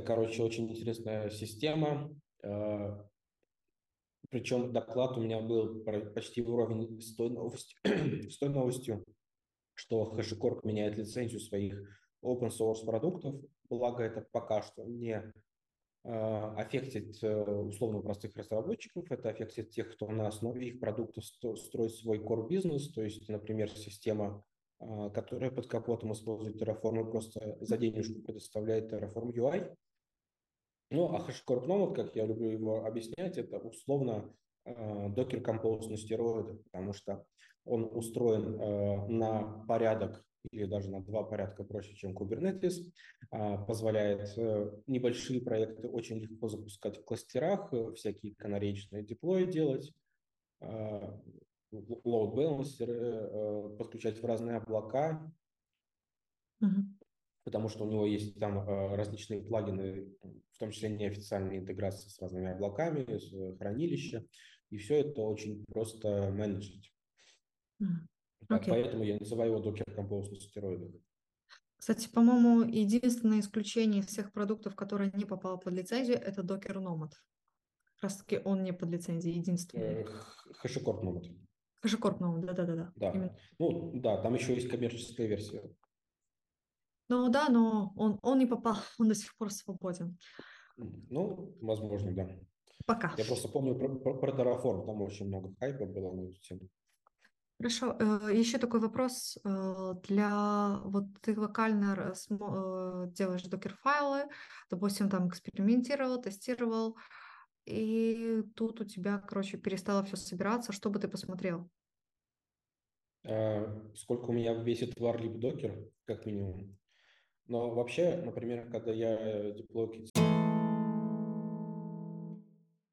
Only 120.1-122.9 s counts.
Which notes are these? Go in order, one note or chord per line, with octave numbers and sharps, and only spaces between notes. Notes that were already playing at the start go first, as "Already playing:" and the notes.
E3 G#3 A3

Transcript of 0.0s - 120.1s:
короче, очень интересная система. Причем доклад у меня был почти в уровне с той новостью, с той новостью что HashiCorp меняет лицензию своих open source продуктов, благо это пока что не аффектит э, условно простых разработчиков, это аффектит тех, кто на основе их продуктов строит свой core бизнес, то есть, например, система, э, которая под капотом использует Terraform и просто за денежку предоставляет Terraform UI. Ну, а HashiCorp Nomad, как я люблю его объяснять, это условно Docker Compose на стероидах, потому что он устроен э, на порядок или даже на два порядка проще, чем Kubernetes, э, позволяет э, небольшие проекты очень легко запускать в кластерах, э, всякие канаречные деплои делать, load balancer, э, подключать в разные облака, uh-huh потому что у него есть там различные плагины, в том числе неофициальные интеграции с разными облаками, с хранилища, и все это очень просто менеджить. Okay. Поэтому я называю его Compose на стероидах. Кстати, по-моему, единственное исключение из всех продуктов, которые не попало под лицензию, это Docker Nomad. Как раз таки он не под лицензией, единственный. HashiCorp Nomad. HashiCorp Nomad, да-да-да. Да, ну да, там еще есть коммерческая версия. Ну да, но он, он не попал, он до сих пор свободен. Ну, возможно, да. Пока. Я просто помню про, про, про Terraform, там очень много хайпа было на эту тему. Хорошо. Э, Еще такой вопрос. Э, для... Вот ты локально э, делаешь докер-файлы, допустим, там экспериментировал, тестировал, и тут у тебя, короче, перестало все собираться. Что бы ты посмотрел? Сколько у меня весит Warlib докер, как минимум. Но вообще, например, когда я деплою какие-то